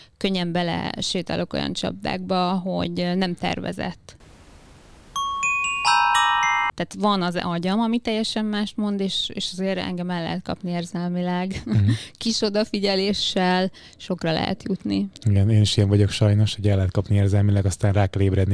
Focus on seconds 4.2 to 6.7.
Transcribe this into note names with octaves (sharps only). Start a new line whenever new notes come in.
C#6
D#7
F7
G#5 A#5 B5 E6 G6
D6 E6 A#6 F#7
C7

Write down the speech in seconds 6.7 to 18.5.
Tehát van az agyam, ami teljesen más mond, és, és azért engem el lehet kapni érzelmileg. Uh-huh. Kis odafigyeléssel sokra lehet jutni. Igen, én is ilyen vagyok sajnos, hogy el lehet kapni érzelmileg, aztán rá kell ébredni,